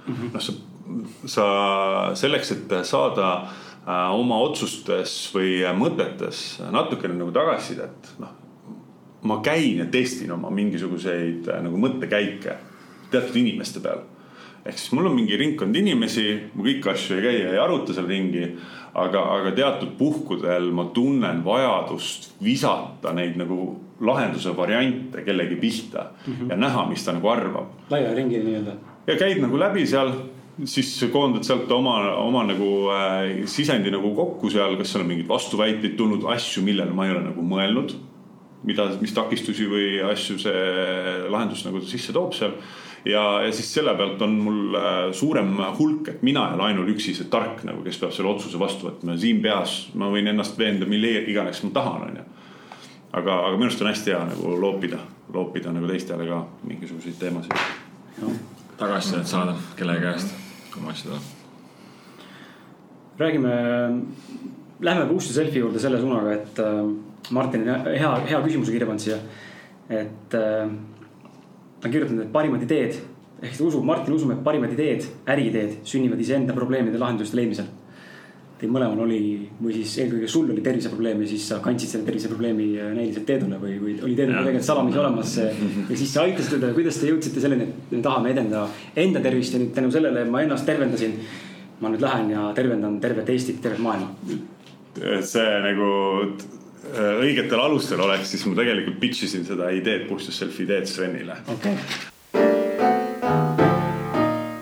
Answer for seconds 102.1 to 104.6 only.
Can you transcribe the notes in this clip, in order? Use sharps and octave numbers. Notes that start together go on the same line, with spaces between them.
G3 A3 A#3 D4
A3 B3 C4 F#4
D#2 G#3 B3
D2 A2 F3 E4 A4
A#2 D#4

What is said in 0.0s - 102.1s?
Mhm. noh, sa, sa selleks, et saada Äh, oma otsustes või mõtetes natukene nagu tagasisidet, noh. ma käin ja testin oma mingisuguseid äh, nagu mõttekäike teatud inimeste peal. Ehk siis mul on mingi ringkond inimesi, ma kõiki asju ei käi ja ei aruta seal ringi. aga, aga teatud puhkudel ma tunnen vajadust visata neid nagu lahenduse variante kellegi pihta mm -hmm. ja näha, mis ta nagu arvab. laia ringi nii-öelda. ja käid nagu läbi seal siis koondad sealt oma, oma nagu äh, sisendi nagu kokku seal, kas seal on mingeid vastuväiteid tulnud, asju, millele ma ei ole nagu mõelnud. Mida, mis takistusi või asju see lahendus nagu sisse toob seal. ja, ja siis selle pealt on mul äh, suurem hulk, et mina ei ole ainuüksi see tark nagu, kes peab selle otsuse vastu võtma ja siin peas ma võin ennast veenda, mille iganes ma tahan, on ju. aga, aga minu arust on hästi hea nagu loopida, loopida nagu teistele ka mingisuguseid teemasid. tagasisidet saada kellegi käest oma asjadele. räägime, lähme Boost Yourselfi juurde selle suunaga, et äh, Martin hea, hea küsimuse kirja pannud siia. et äh, ta on kirjutanud, et parimad ideed ehk ta usub, Martin usub, et parimad ideed, äriideed sünnivad iseenda probleemide lahenduste leidmisel teil mõlemal oli või siis eelkõige sul oli terviseprobleem ja siis sa kandsid selle terviseprobleemi äh, näiliselt Teedule või, või oli Teedul tegelikult salamisi olemas. ja siis sa aitasid teda, kuidas te jõudsite selleni, et me tahame edendada enda tervist ja nüüd tänu sellele ma ennast tervendasin. ma nüüd lähen ja tervendan tervet Eestit, tervet maailma. see nagu õigetel alustel oleks, siis ma tegelikult pitch isin seda ideed, push yourself ideed Svenile okay